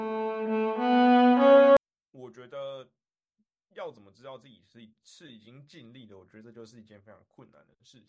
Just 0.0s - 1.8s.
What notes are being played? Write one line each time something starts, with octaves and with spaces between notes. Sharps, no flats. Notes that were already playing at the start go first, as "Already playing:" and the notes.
Already playing: A3
A3
B3
C#4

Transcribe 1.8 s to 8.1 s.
我觉得要怎么知道自己是是已经尽力了？我觉得这就是一件非常困难的事情。